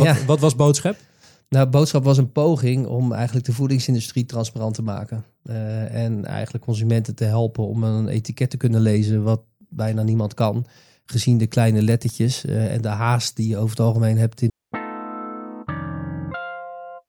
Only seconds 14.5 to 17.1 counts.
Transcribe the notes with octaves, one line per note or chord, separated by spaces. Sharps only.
A3 B3 D#4 F4 A4
C2 F2 D#3 C#4 D5
C5 F5